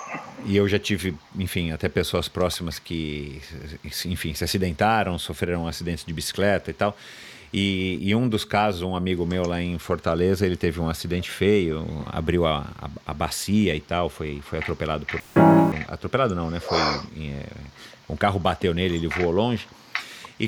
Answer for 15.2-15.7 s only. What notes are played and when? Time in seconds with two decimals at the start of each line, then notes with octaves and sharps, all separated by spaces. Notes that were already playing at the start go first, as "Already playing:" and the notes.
15.36 G#2 E3 G3 C#4